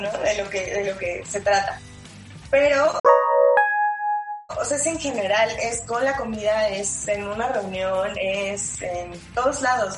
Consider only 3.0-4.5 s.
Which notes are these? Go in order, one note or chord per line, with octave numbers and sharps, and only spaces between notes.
B4 C#5 D#5 A#5
G#5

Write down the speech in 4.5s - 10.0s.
o sea, es en general, es con la comida, es en una reunión, es en todos lados,